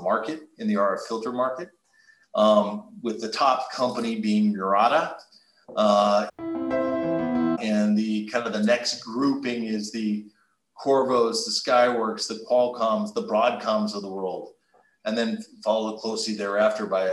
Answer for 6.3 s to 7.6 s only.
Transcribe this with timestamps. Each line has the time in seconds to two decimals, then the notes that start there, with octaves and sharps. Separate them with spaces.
6.39 E4
6.55 C4
6.71 E4 C5 E5
6.87 E4
7.03 E3
7.19 B3
7.35 E4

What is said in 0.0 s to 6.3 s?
market in the RF filter market, um, with the top company being Murata. Uh,